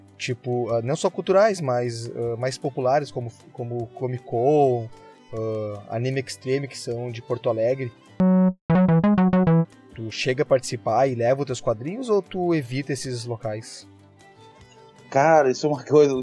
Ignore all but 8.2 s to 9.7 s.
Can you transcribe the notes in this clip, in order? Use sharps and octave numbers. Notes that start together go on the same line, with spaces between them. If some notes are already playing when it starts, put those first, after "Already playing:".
Already playing: F#3
E3
F#3
E3
G#3
F#3
F#3
E3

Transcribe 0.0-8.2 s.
tipo, uh, não só culturais, mas uh, mais populares, como, como Comic Con, Anime Extreme, que são de Porto Alegre.